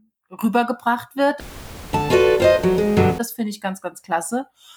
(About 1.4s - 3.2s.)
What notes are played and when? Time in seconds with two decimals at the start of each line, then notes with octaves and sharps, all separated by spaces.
1.93 D3 A5
2.10 F4 F#4 A4 B4 D5
2.40 F4 C5 D#5
2.63 F#3
2.78 G#3
2.97 G2 B2 D3 F#3 G3